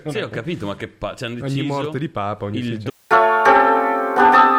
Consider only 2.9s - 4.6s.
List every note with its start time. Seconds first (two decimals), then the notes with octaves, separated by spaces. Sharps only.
3.11 A3 F4 A4 C#5
3.45 C4 C#4 G4 A4
4.16 B3 D4 G4
4.32 C4 A5 D#6 E6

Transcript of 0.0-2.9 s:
Sì, ho capito, ma che pa- ci hanno Ogni morte di papa, ogni il 600